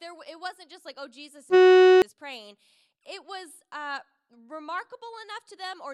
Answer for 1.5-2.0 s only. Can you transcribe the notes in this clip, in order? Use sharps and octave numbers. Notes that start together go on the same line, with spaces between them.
F#4